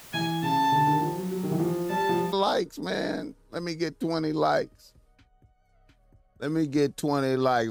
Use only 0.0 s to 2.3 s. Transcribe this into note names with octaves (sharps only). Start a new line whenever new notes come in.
E3 G#5
C#3 A5
D3
D#3
F3
F#3
F#3
D#3
E3
F3
G3 A5
F3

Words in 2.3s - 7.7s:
likes, man. Let me get 20 likes. Let me get 20 likes.